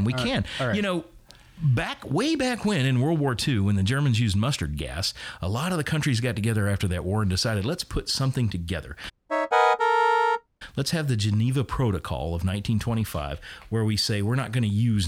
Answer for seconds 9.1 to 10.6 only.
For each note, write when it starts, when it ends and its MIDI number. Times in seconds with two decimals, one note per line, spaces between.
9.31 9.44 63
9.31 9.44 73
9.31 9.44 76
9.52 9.73 70
9.52 9.73 71
9.52 9.73 75
9.52 9.73 78
9.52 9.73 80
9.80 10.35 69
9.80 10.35 70
9.80 10.35 82